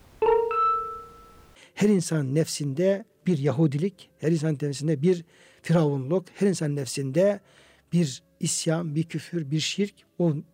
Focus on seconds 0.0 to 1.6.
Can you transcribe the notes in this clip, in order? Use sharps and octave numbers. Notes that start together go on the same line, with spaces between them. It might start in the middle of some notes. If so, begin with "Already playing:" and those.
A4 A#4
E6